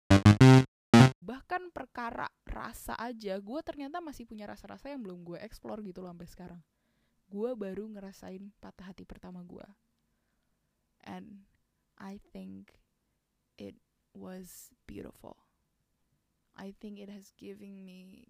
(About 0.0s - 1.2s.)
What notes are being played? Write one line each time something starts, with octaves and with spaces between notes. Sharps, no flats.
G2
G#2
C3
A#2
C3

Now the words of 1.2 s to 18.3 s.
Bahkan perkara rasa aja gue ternyata masih punya rasa-rasa yang belum gue explore gitu loh sampai sekarang. Gue baru ngerasain patah hati pertama gue. And I think it was beautiful. I think it has given me